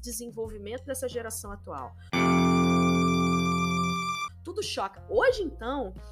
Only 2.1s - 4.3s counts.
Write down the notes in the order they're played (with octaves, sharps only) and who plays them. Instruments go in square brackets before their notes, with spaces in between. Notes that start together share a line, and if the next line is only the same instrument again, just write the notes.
[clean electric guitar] F2 C3 [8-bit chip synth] D6